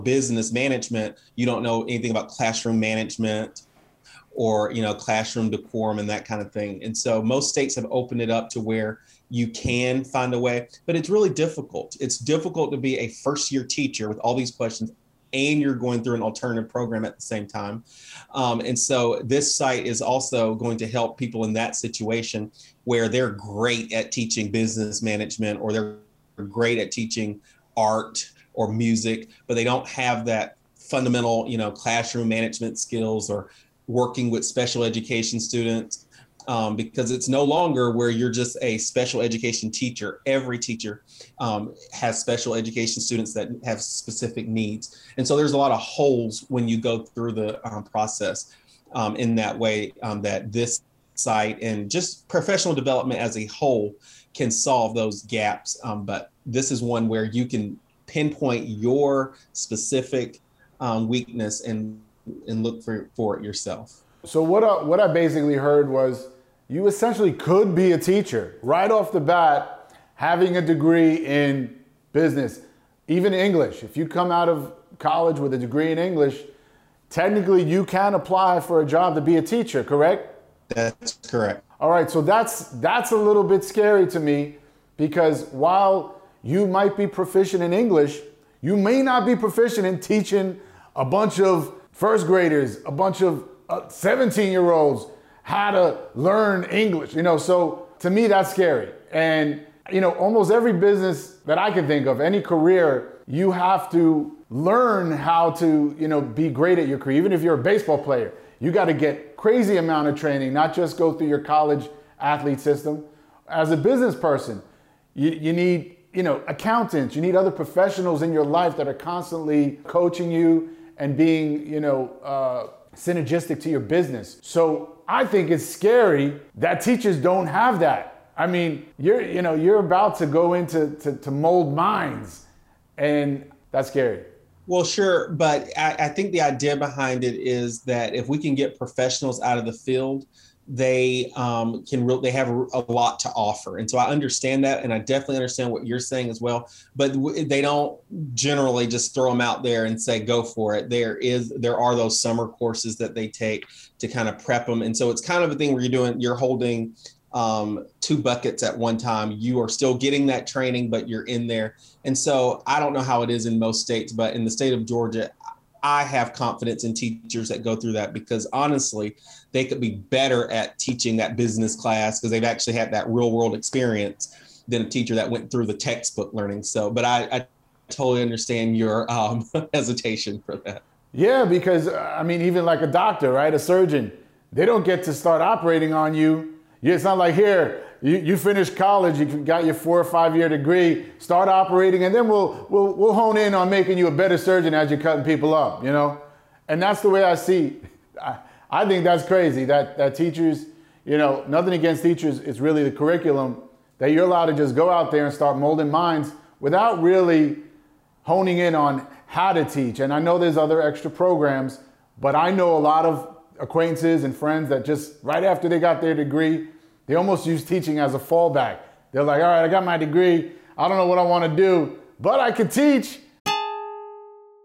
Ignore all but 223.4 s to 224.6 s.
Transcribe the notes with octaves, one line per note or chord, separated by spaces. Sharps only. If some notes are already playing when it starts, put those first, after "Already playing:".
G#4 A5